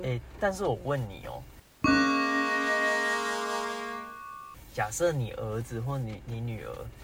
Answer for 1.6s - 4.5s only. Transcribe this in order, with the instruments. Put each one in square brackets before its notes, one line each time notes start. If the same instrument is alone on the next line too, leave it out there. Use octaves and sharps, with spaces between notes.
[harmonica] G#3 A#3 [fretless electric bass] C#4 D4 [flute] D#5 [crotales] C#6 D6 F#6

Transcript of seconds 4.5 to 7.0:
假设你儿子或你你女儿，